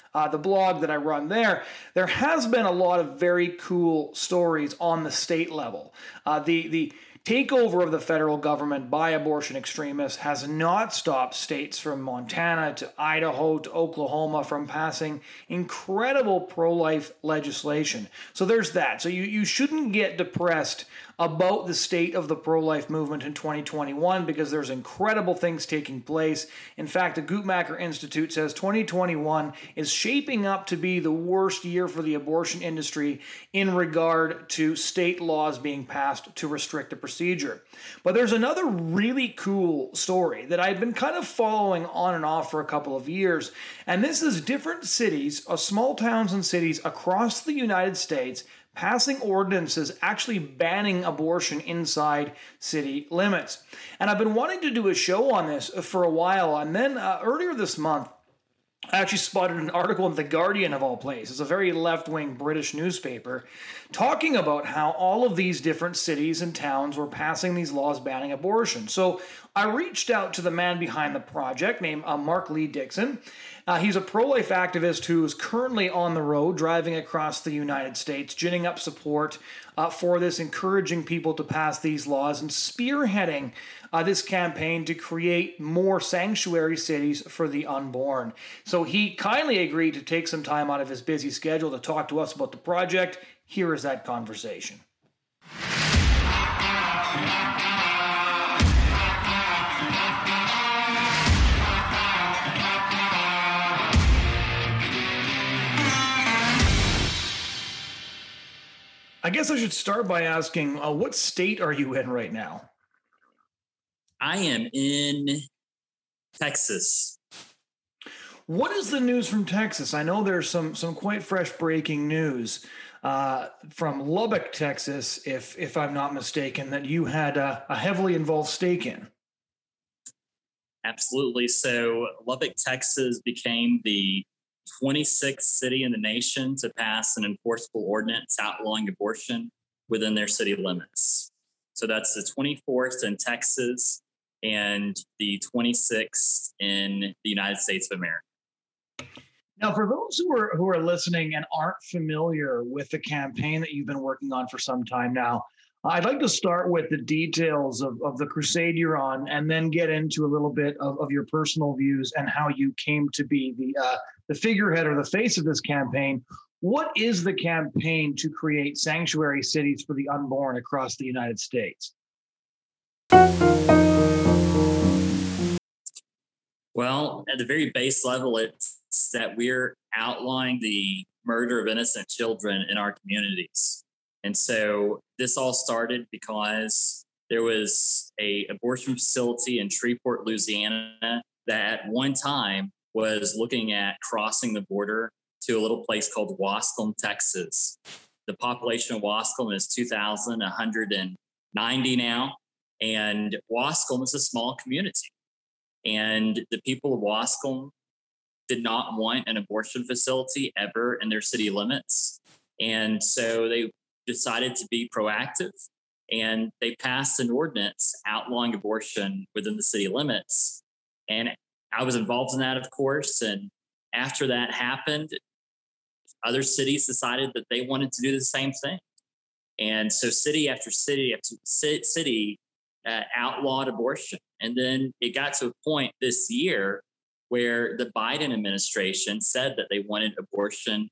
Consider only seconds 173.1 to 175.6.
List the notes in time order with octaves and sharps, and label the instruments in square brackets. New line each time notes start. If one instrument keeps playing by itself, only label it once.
[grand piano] F2 F#4 F#5
D#3 F4 F5
F2 D#4 D#5
D#3
F2
D#3
F#2
F#2
F3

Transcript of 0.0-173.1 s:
uh, the blog that I run there, there has been a lot of very cool stories on the state level. Uh, the the takeover of the federal government by abortion extremists has not stopped states from Montana to Idaho to Oklahoma from passing incredible pro life legislation. So there's that. So you, you shouldn't get depressed about the state of the pro life movement in 2021 because there's incredible things taking place. In fact, the Guttmacher Institute says 2021 is shaping up to be the worst year for the abortion industry in regard to state laws being passed to restrict the procedure. But there's another really cool story that I've been kind of following on and off for a couple of years. And this is different cities, uh, small towns and cities across the United States passing ordinances actually banning abortion inside city limits. And I've been wanting to do a show on this for a while. And then uh, earlier this month, I actually spotted an article in The Guardian of all places, a very left wing British newspaper, talking about how all of these different cities and towns were passing these laws banning abortion. So I reached out to the man behind the project named uh, Mark Lee Dickson. Uh, he's a pro life activist who is currently on the road driving across the United States, ginning up support uh, for this, encouraging people to pass these laws and spearheading uh, this campaign to create more sanctuary cities for the unborn. So he kindly agreed to take some time out of his busy schedule to talk to us about the project. Here is that conversation. I guess I should start by asking uh, what state are you in right now? I am in Texas. What is the news from Texas? I know there's some some quite fresh breaking news uh, from Lubbock, Texas, if if I'm not mistaken, that you had a, a heavily involved stake in. Absolutely. So Lubbock, Texas, became the 26th city in the nation to pass an enforceable ordinance outlawing abortion within their city limits. So that's the 24th in Texas, and the 26th in the United States of America. Now, for those who are who are listening and aren't familiar with the campaign that you've been working on for some time now, I'd like to start with the details of, of the crusade you're on, and then get into a little bit of, of your personal views and how you came to be the uh, the figurehead or the face of this campaign. What is the campaign to create sanctuary cities for the unborn across the United States?